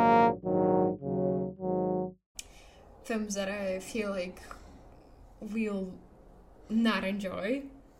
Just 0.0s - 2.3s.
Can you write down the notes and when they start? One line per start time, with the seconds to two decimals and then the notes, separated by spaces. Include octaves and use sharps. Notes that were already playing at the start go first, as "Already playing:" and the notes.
Already playing: A#1 G#2 D#3 F#3 A#3
0.44 A#1 G#2 D#3 F#3
1.01 D#2 C#3 F#3
1.59 G#1 G#2 D#3 F#3